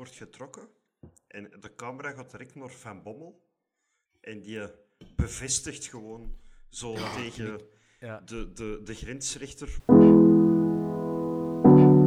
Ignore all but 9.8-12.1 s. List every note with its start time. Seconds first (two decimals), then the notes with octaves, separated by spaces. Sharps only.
9.89 E3 G#3 B3
11.64 D3 F#3 B3